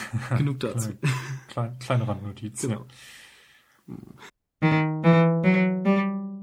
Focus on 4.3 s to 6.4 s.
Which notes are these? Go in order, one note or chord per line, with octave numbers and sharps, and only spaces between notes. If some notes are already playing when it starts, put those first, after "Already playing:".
D#3
E3
F#3
G3